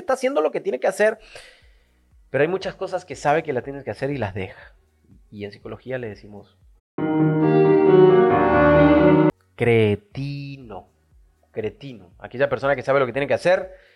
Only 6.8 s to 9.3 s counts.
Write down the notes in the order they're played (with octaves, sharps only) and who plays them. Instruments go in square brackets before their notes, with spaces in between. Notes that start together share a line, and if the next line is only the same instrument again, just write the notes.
[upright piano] D#3
D#3
[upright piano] A#3 [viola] G4
[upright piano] D#3
[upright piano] F#3 [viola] F#4
[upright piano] A#3
[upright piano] D#2 [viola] D4
[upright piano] D#2
D#3
F#3